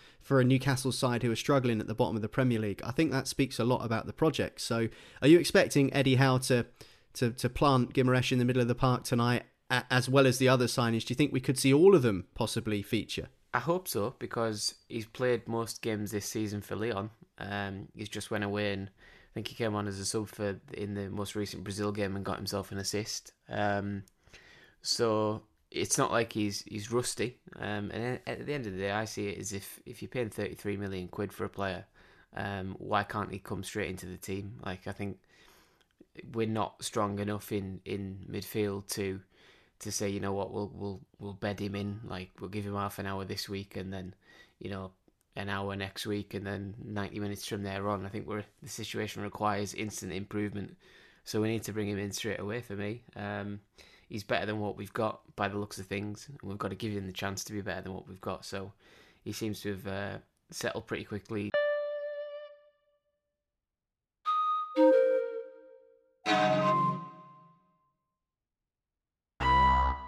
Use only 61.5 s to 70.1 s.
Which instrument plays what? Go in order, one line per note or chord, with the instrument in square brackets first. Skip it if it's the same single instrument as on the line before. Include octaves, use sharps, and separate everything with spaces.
[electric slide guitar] D5
[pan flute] D#6
[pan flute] D#4 [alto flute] C5
[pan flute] A#4
[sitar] F#2 G#3 D#4 [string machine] C#3 E3 F#3 [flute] F#5
[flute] C6
[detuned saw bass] C2 [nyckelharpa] B5